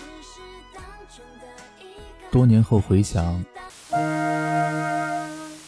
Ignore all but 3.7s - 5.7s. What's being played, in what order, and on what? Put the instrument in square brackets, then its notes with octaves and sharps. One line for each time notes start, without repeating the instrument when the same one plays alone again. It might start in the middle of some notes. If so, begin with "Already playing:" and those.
[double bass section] D#3 [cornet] D#4 [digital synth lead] F5